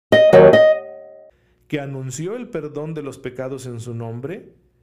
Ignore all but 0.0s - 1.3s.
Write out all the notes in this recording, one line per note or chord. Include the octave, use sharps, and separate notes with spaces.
D#5
D#2 D#3 F#3 D#5
D#5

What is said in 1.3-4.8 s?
que anunció el perdón de los pecados en su nombre,